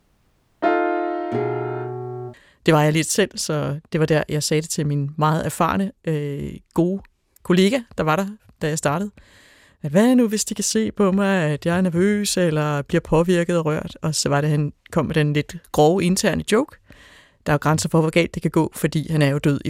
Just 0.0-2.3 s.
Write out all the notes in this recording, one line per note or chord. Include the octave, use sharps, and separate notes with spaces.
D#4 F4 A4
B2 G#4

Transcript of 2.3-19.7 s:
Det var jeg lidt selv, så det var der, jeg sagde det til min meget erfarne, øh, gode kollega, der var der, da jeg startede. At hvad nu, hvis de kan se på mig, at jeg er nervøs eller bliver påvirket og rørt? Og så var det, han kom med den lidt grove interne joke. Der er grænser for, hvor galt det kan gå, fordi han er jo død i